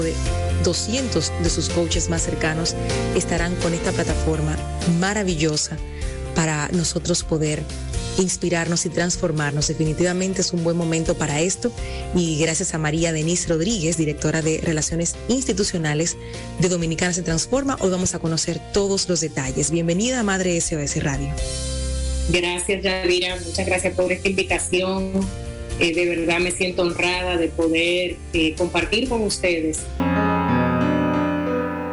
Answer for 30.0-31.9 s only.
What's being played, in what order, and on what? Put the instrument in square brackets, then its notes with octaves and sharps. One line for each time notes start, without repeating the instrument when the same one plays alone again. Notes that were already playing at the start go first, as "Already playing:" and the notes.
Already playing: [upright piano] F2 [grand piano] C#4
[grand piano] G#3
B2
D4
D4
B3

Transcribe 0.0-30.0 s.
de 200 de sus coaches más cercanos estarán con esta plataforma maravillosa para nosotros poder inspirarnos y transformarnos. Definitivamente es un buen momento para esto y gracias a María Denise Rodríguez, directora de Relaciones Institucionales de Dominicana Se Transforma, hoy vamos a conocer todos los detalles. Bienvenida a Madre SOS Radio. Gracias, Yadira. Muchas gracias por esta invitación. Eh, de verdad me siento honrada de poder eh, compartir con ustedes